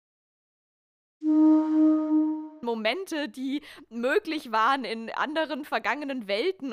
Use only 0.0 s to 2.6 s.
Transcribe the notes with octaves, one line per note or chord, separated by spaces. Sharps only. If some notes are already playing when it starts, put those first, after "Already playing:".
D#4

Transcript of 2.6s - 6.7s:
Momente, die möglich waren in anderen vergangenen Welten